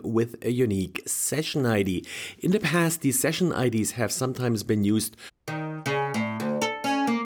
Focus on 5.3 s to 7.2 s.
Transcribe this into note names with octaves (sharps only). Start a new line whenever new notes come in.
D#3
C#3
A2
D2
A4
C#4
A#3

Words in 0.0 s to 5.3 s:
with a unique session ID. In the past, these session IDs have sometimes been used